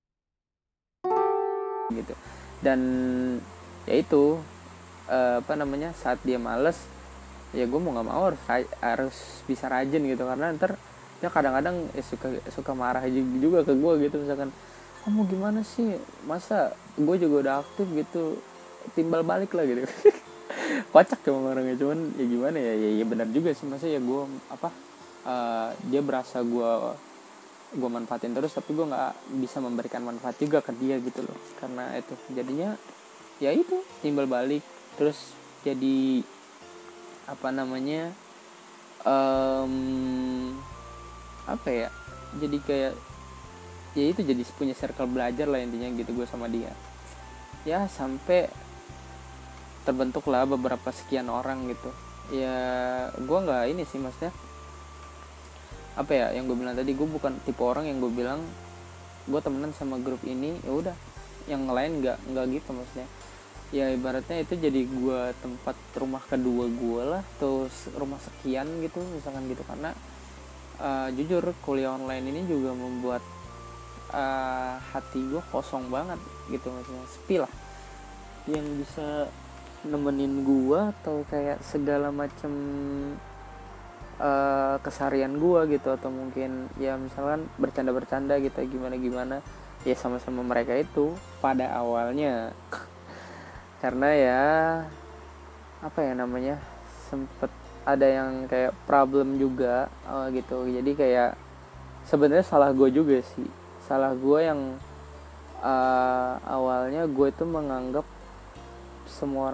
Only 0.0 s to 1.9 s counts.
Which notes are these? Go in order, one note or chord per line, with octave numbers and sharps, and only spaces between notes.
F#4
A4
G4